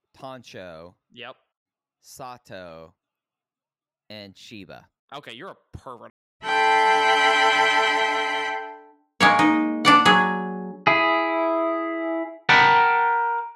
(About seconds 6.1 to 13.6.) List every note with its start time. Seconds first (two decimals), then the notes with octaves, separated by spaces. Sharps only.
6.44 D4 A4 E5 G5 B5 C6
9.20 G#3 A#3 C#5
9.39 D#4
9.85 D4 D5 F#5
10.05 F#3 G#4
10.87 E4 G#4
12.49 A#4 F#5 G5 A5 B5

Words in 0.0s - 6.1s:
poncho yep. sato and shiba Okay, you're a pervert.